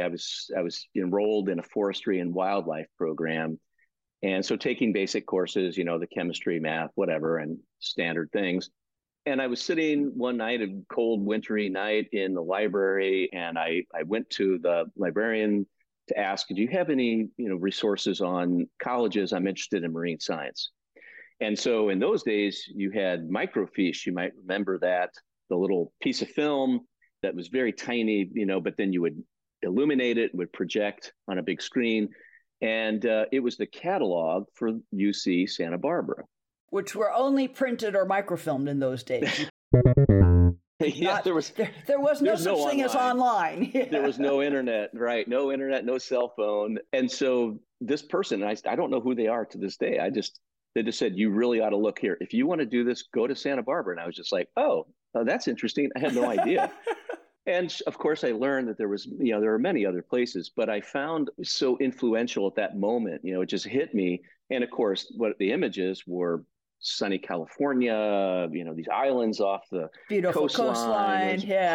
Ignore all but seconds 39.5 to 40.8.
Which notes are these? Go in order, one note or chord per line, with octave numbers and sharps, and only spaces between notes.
B2
B2
C#3
G2
F2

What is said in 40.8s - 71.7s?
yeah, not, there was there, there was no such no thing online. as online. there was no internet, right? No internet, no cell phone, and so this person, I I don't know who they are to this day. I just they just said you really ought to look here. If you want to do this, go to Santa Barbara. And I was just like, oh, oh that's interesting. I had no idea. and of course i learned that there was you know there are many other places but i found so influential at that moment you know it just hit me. And of course what the images were sunny california you know these islands off the beautiful coastline, coastline yeah.